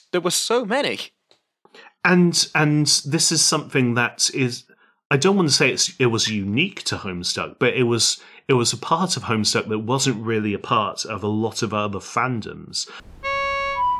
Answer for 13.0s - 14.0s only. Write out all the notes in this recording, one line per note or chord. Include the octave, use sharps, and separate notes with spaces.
C#5
B5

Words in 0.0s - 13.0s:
There were so many. And and this is something that is I don't want to say it was unique to Homestuck, but it was it was a part of Homestuck that wasn't really a part of a lot of other fandoms.